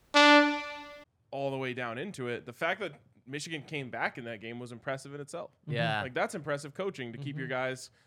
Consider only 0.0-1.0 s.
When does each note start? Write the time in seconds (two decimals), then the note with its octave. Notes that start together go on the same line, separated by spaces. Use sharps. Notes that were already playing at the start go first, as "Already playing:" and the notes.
0.15 D4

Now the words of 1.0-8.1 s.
all the way down into it, the fact that Michigan came back in that game was impressive in itself. Yeah. Mm-hmm. like that's impressive coaching to keep your mm-hmm. guys